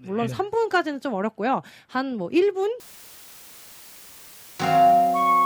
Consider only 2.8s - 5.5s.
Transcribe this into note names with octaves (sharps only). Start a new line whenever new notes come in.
F#3 C4 F5
C#6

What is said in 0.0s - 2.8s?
물론 네. 3분까지는 좀 어렵고요. 한뭐 1분?